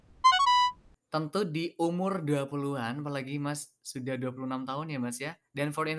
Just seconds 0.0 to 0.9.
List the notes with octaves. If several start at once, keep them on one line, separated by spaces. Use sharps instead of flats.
C6
F#5
C#6
B5